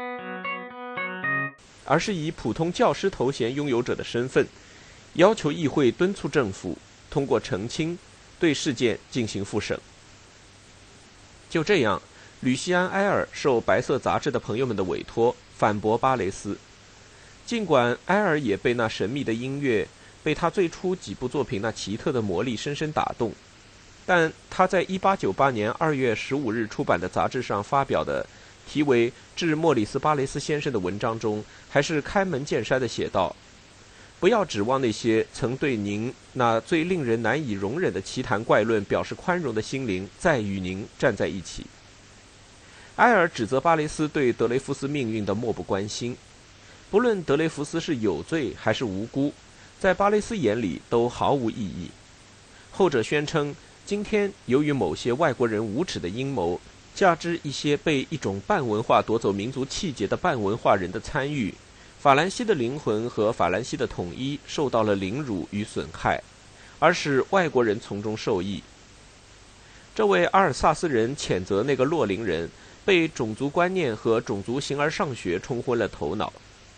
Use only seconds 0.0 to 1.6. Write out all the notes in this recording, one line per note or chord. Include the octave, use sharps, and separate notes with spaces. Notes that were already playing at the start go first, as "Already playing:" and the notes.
Already playing: B3
F#3
B3 C#5
B3
F#3 C#5
C#3 D#5